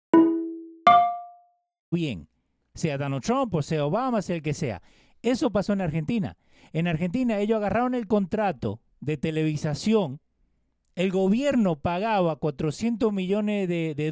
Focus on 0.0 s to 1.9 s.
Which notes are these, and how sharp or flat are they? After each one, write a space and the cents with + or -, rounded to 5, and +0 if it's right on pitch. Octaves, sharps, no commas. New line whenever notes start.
E4 +0 G#4 -10
F5 +15 D6 +0